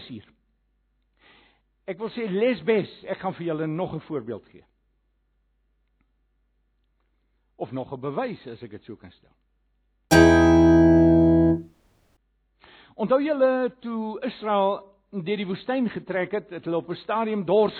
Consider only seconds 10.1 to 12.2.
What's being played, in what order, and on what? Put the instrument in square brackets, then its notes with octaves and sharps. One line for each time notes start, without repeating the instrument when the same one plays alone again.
[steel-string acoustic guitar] E2 D#4 E4 G5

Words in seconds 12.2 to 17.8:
Onthou julle toe Israel deur die woestyn getrek het, het hulle op 'n stadium dors